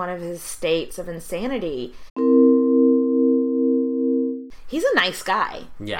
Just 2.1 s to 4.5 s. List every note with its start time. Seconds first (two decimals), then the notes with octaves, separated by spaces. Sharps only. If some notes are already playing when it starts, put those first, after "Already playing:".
2.16 C4 E4 A#4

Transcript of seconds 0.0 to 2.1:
one of his states of insanity,